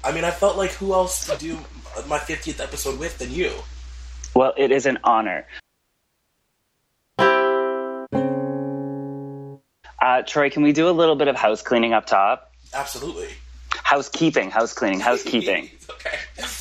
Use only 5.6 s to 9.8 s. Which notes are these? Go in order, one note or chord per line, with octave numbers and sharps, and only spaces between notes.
C4 E4 G4
C#3 C4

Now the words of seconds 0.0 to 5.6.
I mean, I felt like who else to do my 50th episode with than you? Well, it is an honor.